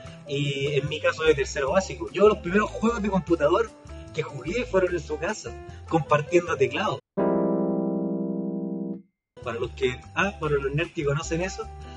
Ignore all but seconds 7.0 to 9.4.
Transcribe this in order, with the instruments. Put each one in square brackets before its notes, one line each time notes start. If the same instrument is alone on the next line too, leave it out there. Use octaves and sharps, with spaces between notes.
[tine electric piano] F3 G3 G#3 C4 E4 A#4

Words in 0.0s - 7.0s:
y en mi caso de tercero básico. Yo los primeros juegos de computador que jugué fueron en su casa, compartiendo teclados.